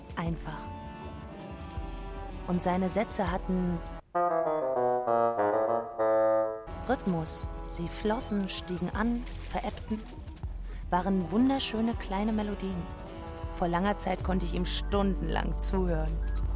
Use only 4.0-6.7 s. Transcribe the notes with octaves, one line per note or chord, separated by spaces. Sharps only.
F3
E3
D#3
C3
B2
A#2
G#2
A2
A#2
A2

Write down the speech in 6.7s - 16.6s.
Rhythmus. Sie flossen, stiegen an, verebbten, waren wunderschöne kleine Melodien. Vor langer Zeit konnte ich ihm stundenlang zuhören,